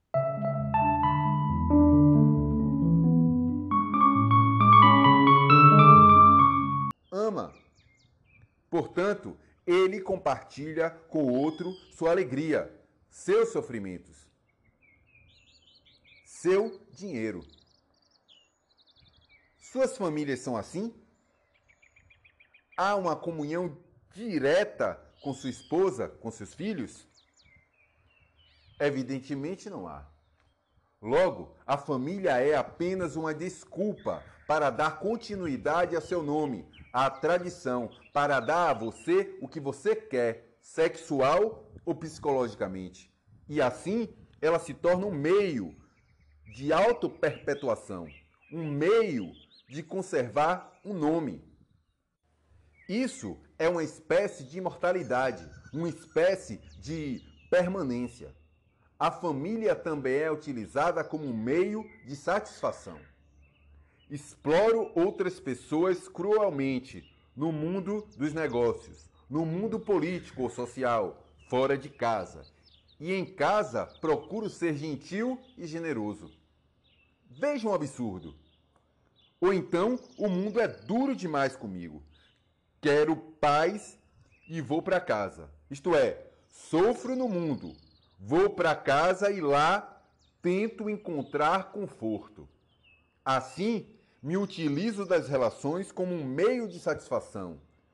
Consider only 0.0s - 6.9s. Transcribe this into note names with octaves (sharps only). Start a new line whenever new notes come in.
C#3 E5
G#3
E5
E2
A5
D4
D3 B5
G#3
E2
D4
D3
A3
D2
C#4
E3
B3
F#2
D4
G#3 C#6
C#4 D6
C#6
A2
C#6
A2
G#3 D6
C#6
C#4 B5
C#3 B5
C#3 C#6
D3 E6
G#3
D6
F#2
D6
C#4
C#3 C#6
G#3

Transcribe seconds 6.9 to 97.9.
ama. Portanto, ele compartilha com o outro sua alegria, seus sofrimentos, seu dinheiro. Suas famílias são assim? Há uma comunhão direta com sua esposa, com seus filhos? Evidentemente não há. Logo, a família é apenas uma desculpa para dar continuidade a seu nome, à tradição, para dar a você o que você quer, sexual ou psicologicamente. E assim, ela se torna um meio de auto-perpetuação, um meio de conservar um nome. Isso é uma espécie de imortalidade, uma espécie de permanência. A família também é utilizada como meio de satisfação. Exploro outras pessoas cruelmente no mundo dos negócios, no mundo político ou social, fora de casa. E em casa procuro ser gentil e generoso. Veja um absurdo. Ou então o mundo é duro demais comigo quero paz e vou para casa. Isto é, sofro no mundo, vou para casa e lá tento encontrar conforto. Assim, me utilizo das relações como um meio de satisfação,